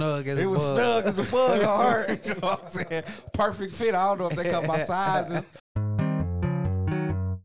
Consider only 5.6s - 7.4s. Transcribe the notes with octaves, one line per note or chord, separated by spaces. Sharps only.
G#2
D#3 G3 C4
F2
C#3 F3
F#2
D#3 F#3
F#2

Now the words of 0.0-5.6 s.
Snug as it a was bug. snug as a bug on her. You know what I'm saying? Perfect fit. I don't know if they come by sizes